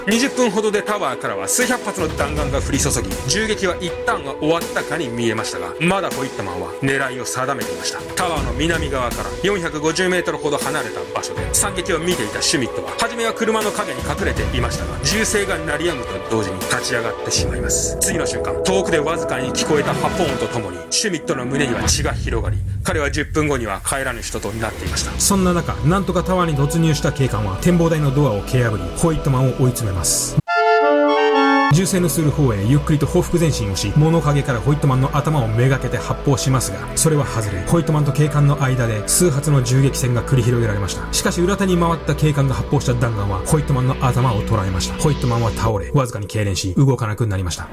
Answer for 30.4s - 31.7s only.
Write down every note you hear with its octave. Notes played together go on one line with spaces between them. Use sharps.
F5 A5
A4
F5 A5
D4
A4 C#6
G5 A#5
C#4 A5 C#6